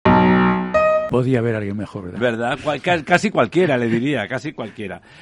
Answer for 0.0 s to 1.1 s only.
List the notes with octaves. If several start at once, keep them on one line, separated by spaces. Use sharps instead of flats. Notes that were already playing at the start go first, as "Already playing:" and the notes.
B1
D#5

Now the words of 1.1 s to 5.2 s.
Podía haber alguien mejor, ¿verdad? ¿Verdad? Cual- ca- casi cualquiera, le diría, casi cualquiera.